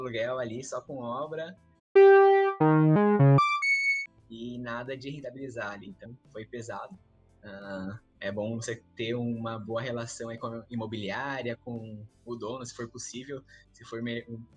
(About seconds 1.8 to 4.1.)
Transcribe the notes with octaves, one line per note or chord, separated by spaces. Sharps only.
G4
D#3
G#3
C#3
D6
C#7